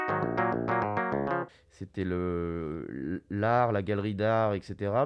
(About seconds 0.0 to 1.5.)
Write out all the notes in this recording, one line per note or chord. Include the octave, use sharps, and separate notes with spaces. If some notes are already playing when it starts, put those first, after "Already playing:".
Already playing: D#4 F#4
G#2 D#3 F#3
A#1
A#2 F#3 A#3
A#1
A#2 F#3 A#3
G#2
F#3 A#3
C#2
C#3 F3